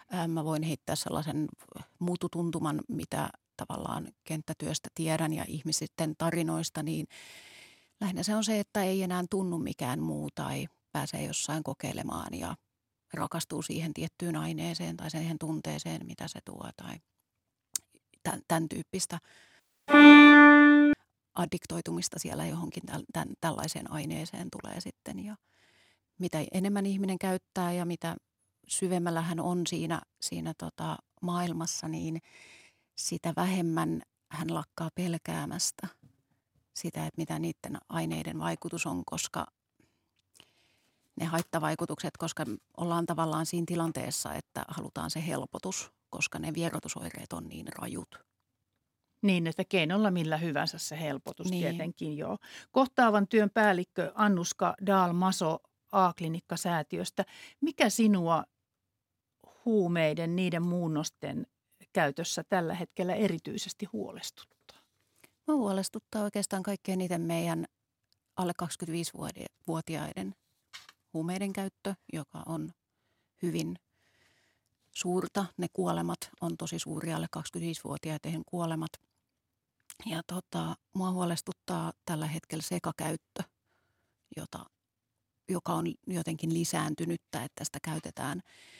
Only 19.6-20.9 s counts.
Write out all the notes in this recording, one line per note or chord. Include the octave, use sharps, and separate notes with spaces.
D4